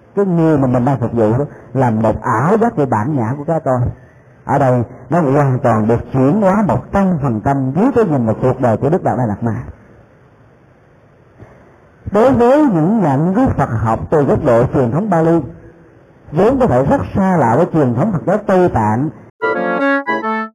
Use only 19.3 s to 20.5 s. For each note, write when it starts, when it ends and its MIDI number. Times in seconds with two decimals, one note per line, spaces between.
19.42 19.54 36
19.42 19.54 46
19.42 19.54 67
19.42 19.54 69
19.42 19.54 83
19.42 19.54 89
19.54 19.76 50
19.54 19.76 53
19.54 19.76 54
19.54 19.76 58
19.54 19.76 61
19.79 19.97 61
20.07 20.17 39
20.07 20.17 49
20.07 20.17 57
20.07 20.17 64
20.07 20.17 80
20.07 20.17 83
20.23 20.42 57
20.23 20.42 69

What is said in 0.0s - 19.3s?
cái người mà mình đang phục vụ đó, là một ảo giác về bản ngã của cái tôi ở đây, nó hoàn toàn được chuyển hóa một trăm phần trăm dưới cái nhìn một cuộc đời của đức đạo đại lạt ma. Đối với những nhận nghiên Phật học từ góc độ truyền thống Bali, vốn có thể rất xa lạ với truyền thống Phật giáo Tây Tạng,